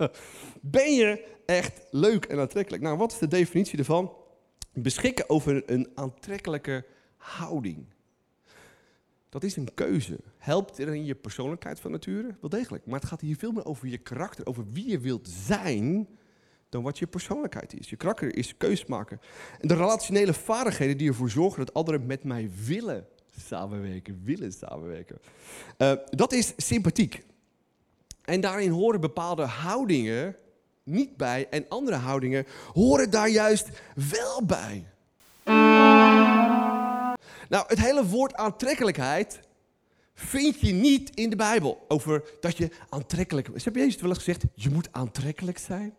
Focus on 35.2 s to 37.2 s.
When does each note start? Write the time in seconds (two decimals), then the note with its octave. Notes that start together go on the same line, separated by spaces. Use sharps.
35.48 A3 D4
35.74 C#4
35.99 C4
36.23 B3
36.37 A#3
36.49 B3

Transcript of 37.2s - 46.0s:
Nou, het hele woord aantrekkelijkheid vind je niet in de Bijbel over dat je aantrekkelijk... Heb Jezus wel eens gezegd, je moet aantrekkelijk zijn?